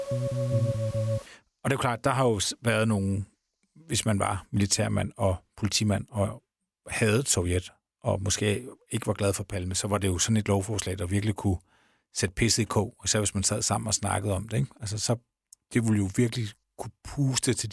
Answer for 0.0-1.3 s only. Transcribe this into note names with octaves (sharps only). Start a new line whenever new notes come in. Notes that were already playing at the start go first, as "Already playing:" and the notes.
Already playing: C#5
B2
B2
A2
A2
A2